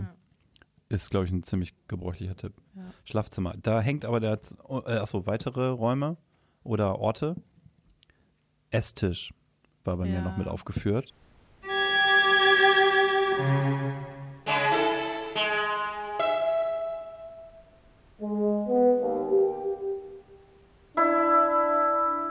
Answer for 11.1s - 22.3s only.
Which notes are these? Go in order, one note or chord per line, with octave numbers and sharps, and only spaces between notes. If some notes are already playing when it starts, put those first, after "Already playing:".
G4 G#6
C#3
C#3 G#3
E4 A4
G#3
E5
G#3
B3
D#2
G4
D4 E4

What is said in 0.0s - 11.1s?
Ja. Ist, glaube ich, ein ziemlich gebräuchlicher Tipp. Ja. Schlafzimmer. Da hängt aber der, äh, achso, weitere Räume oder Orte. Esstisch war bei mir Ja, noch mit aufgeführt.